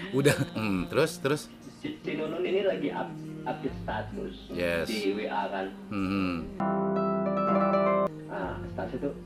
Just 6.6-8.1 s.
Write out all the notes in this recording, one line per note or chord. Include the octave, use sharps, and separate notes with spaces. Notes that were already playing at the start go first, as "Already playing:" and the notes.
Already playing: F2 E3 G3 F5
E5
D5
E5
F2 E3 G3 F5
D5
E5
D5
C5